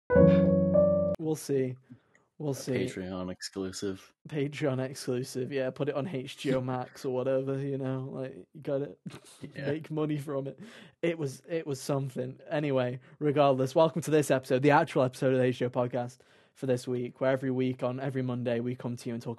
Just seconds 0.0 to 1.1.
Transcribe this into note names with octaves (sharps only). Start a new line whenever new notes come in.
B4
F#2 E3 C#5
C#5
D5